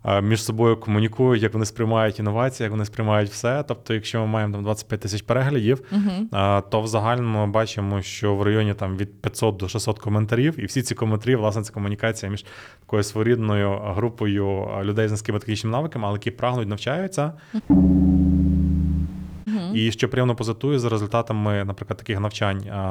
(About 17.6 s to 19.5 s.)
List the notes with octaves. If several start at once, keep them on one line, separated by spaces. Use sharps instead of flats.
D#2 F#3 C#4 D4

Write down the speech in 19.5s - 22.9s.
І що приємно позитує за результатами, наприклад, таких навчань